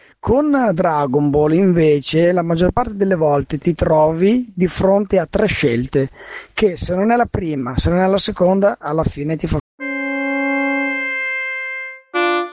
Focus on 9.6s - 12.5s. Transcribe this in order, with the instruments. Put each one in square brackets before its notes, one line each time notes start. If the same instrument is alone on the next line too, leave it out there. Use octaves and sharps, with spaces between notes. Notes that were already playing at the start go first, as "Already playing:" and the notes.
[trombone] C#4 [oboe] C5
[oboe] D4 [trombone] F4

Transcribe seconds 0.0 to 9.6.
Con Dragon Ball invece la maggior parte delle volte ti trovi di fronte a tre scelte che se non è la prima, se non è la seconda, alla fine ti fa